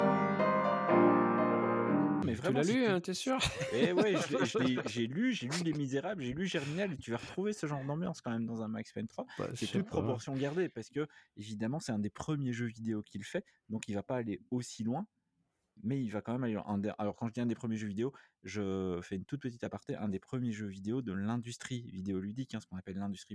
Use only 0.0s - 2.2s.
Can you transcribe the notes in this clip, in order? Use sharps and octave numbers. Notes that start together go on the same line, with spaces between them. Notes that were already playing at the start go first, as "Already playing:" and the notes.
Already playing: G#1 G#2 G3 A#4 D5
C5 D#5
D5 F5
A#1 A#2 G3 A#3 D4 C5 D#5
C5 D#5
A#4 D5
G#4 C5
A#4
G2 D#3 G#3 D4 A#4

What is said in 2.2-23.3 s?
mais Tu vraiment. l'as si lu, tu- hein, t'es sûr Eh ouais, j'ai lu, j'ai lu Les Misérables, j'ai lu Germinal, et tu vas retrouver ce genre d'ambiance quand même dans un Max Payne 3. Bah, C'est toute pas. proportion gardée, parce que évidemment c'est un des premiers jeux vidéo qu'il fait, donc il va pas aller aussi loin, mais il va quand même aller. un des- Alors quand je dis un des premiers jeux vidéo, je fais une toute petite aparté, un des premiers jeux vidéo de l'industrie vidéoludique, hein, ce qu'on appelle l'industrie